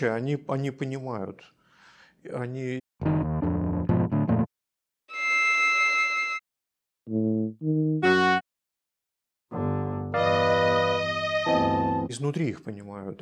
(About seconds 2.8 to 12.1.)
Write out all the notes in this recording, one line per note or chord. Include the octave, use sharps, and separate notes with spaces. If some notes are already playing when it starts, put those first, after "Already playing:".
F#1 D#3
D#2
D1 F2 D4
F1 G#2 B2 F3
A2 D3
D1 F2 A#2 A3
E6 C7
A2
D#3
F#2 F#4
G1 D3
E2 G2 B4 D5 D#5 F5
G1 D2 E3 C4 A5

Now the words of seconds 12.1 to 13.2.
изнутри их понимают,